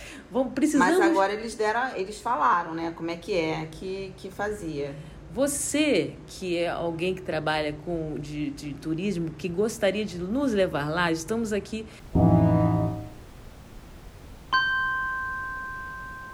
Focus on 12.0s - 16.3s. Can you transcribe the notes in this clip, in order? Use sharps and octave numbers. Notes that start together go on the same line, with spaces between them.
A1 F2 E3 D#4
C6 G6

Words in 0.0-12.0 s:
Vamos, precisamos... Mas agora eles deram, eles falaram, né, como é que é que, que fazia. Você, que é alguém que trabalha com de, de turismo, que gostaria de nos levar lá, estamos aqui